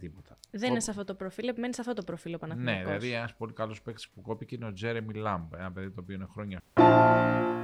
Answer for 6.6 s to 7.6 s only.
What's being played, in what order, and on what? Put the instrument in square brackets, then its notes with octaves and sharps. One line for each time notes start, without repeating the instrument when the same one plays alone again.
[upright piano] A#1 F4 A5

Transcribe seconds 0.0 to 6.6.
τίποτα. δεν είναι σε αυτό το προφίλ, επιμένει σε αυτό το προφίλ ο Ναι, Παναθηναϊκός. δηλαδή ένας πολύ καλός παίκτη που κόπηκε είναι ο Τζέρεμι Λάμπ. Ένα παιδί το οποίο είναι χρόνια